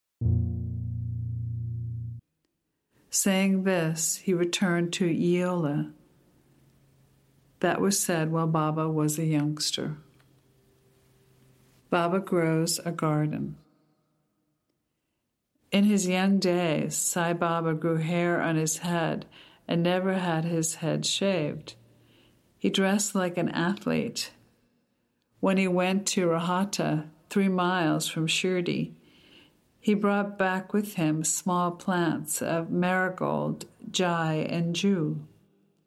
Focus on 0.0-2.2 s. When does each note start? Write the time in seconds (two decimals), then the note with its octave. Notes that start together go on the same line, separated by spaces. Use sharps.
0.21 F2 A#2